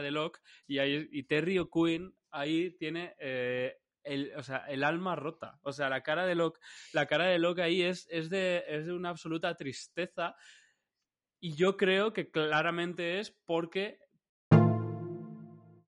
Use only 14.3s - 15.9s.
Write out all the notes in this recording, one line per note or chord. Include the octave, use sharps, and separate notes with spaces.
A2 D#3 E3 A3 F4